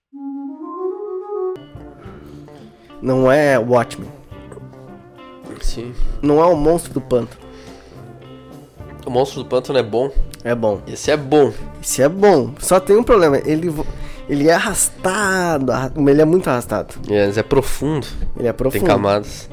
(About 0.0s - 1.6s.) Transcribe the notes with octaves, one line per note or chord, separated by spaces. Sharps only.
C#4
C#4
D#4
F4
F#4
G#4
F#4
G#4
F#4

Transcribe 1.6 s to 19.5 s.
Não é Watchmen. Sim. Não é o Monstro do Pântano. O Monstro do Pântano é bom. É bom. Esse é bom. Isso é bom. Só tem um problema. Ele, ele é arrastado. arra- Ele é muito arrastado. Mas é profundo. Ele é profundo. Tem camadas.